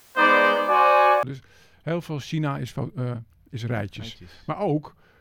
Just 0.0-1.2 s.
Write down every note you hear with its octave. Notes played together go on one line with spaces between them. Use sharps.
G#3 B3 D#4 C5 D5
F#4 C5 D5 G#5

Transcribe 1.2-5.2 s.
Dus heel veel China is, eh, is rijtjes. Rijtjes. Maar ook